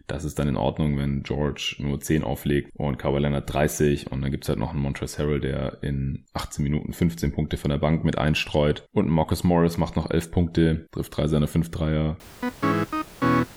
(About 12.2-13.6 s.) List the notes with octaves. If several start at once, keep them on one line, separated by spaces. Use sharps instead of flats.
B3
G#2 E3 C#4
D#4
E2 B2 C#4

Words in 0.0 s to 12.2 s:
Das ist dann in Ordnung, wenn George nur 10 auflegt und Kawhi Leonard 30 und dann gibt's halt noch einen Montrezl Harrell, der in 18 Minuten 15 Punkte von der Bank mit einstreut und Marcus Morris macht noch 11 Punkte, trifft drei seiner 5 Dreier,